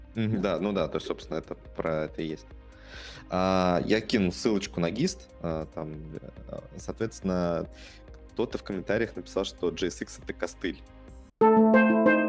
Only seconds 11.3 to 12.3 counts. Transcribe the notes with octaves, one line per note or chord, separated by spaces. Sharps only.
A3 A4
A3
A3 C5
E4
D#4 C5